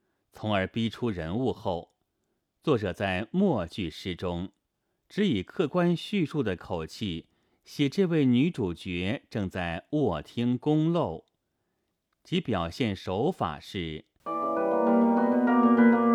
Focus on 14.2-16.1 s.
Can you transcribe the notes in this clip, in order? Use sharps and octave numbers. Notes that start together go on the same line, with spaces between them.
E3 D5
C#3
G3 B4
A#3
G3 A#4
B2
B3 F#4
B2
A#3 A#4
A#2
A#2 B4
A#3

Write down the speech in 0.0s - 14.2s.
从而逼出人物后，作者在末句诗中，只以客观叙述的口气写这位女主角正在卧听宫漏，其表现手法是